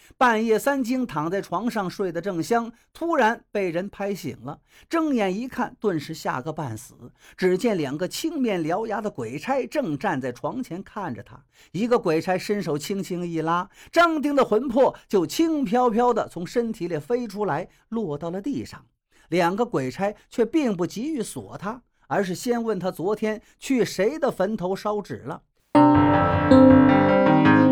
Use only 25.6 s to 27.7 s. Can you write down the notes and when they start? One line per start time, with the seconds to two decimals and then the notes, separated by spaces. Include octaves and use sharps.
25.75 C3 D4 D5
25.95 G1
26.13 F2
26.33 G1
26.51 G1 C4 C5
26.70 G1
26.89 G3
27.08 G3
27.26 D#3
27.45 G#2